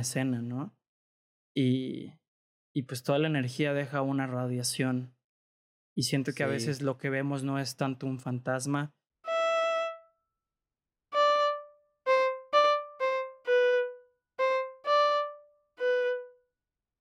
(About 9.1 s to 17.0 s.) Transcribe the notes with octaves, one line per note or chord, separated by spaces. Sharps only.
E5
D5
C5
D5
C5
B4
C5
D5
B4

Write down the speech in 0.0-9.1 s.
escena, ¿no? Y, y pues toda la energía deja una radiación. Y siento que a veces lo que vemos no es tanto un fantasma,